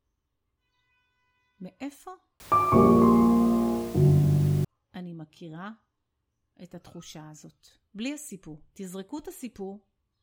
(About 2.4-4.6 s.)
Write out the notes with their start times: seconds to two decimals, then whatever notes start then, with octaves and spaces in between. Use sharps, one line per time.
2.52 D6
2.72 A#1 A#2 G3 A#3 C#6
3.02 C6
3.94 G1 F#2 D3 F#3